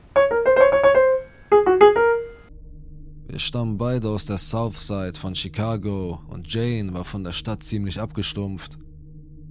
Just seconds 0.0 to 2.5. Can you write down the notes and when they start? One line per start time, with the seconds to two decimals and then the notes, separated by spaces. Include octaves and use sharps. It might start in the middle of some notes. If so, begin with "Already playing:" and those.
0.16 C#5
0.31 A#4
0.46 C5
0.56 C5
0.60 C#5
0.72 C#5
0.83 C#5
0.95 C5
1.52 G#4
1.66 F#4
1.81 G#4
1.96 A#4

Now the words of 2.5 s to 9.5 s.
Wir stammen beide aus der Southside von Chicago und Jane war von der Stadt ziemlich abgestumpft.